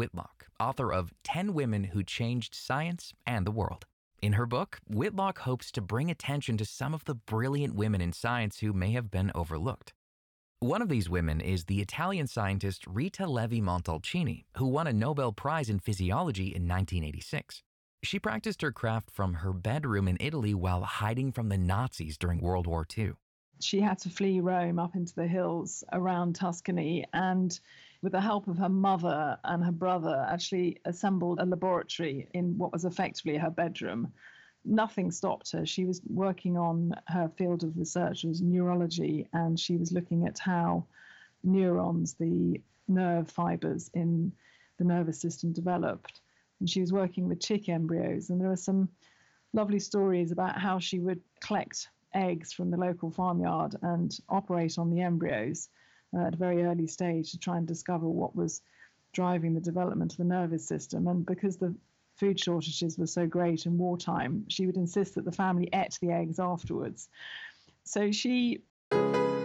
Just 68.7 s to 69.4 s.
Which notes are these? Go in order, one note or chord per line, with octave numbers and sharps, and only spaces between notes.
C#3 F3 G#3 C#4 G#4 B4
G#4 B4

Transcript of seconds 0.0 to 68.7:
Whitlock, author of 10 Women Who Changed Science and the World. In her book, Whitlock hopes to bring attention to some of the brilliant women in science who may have been overlooked. One of these women is the Italian scientist Rita Levi Montalcini, who won a Nobel Prize in Physiology in 1986. She practiced her craft from her bedroom in Italy while hiding from the Nazis during World War II she had to flee Rome up into the hills around Tuscany and with the help of her mother and her brother actually assembled a laboratory in what was effectively her bedroom. Nothing stopped her. She was working on her field of research was neurology and she was looking at how neurons the nerve fibers in the nervous system developed. And she was working with chick embryos. And there are some lovely stories about how she would collect eggs from the local farmyard and operate on the embryos uh, at a very early stage to try and discover what was driving the development of the nervous system. And because the food shortages were so great in wartime, she would insist that the family ate the eggs afterwards. So she,